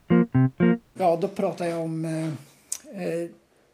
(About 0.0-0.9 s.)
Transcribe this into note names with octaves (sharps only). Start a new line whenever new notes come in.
F3 A#3
C3
F3 A#3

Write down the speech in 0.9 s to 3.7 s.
Ja, då pratar jag om eh, eh